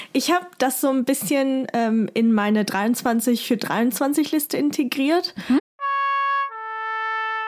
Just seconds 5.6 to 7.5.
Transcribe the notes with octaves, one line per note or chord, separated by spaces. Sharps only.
C#5
A4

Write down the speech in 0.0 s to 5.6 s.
ich habe das so ein bisschen ähm, in meine 23 für 23 Liste integriert, mhm.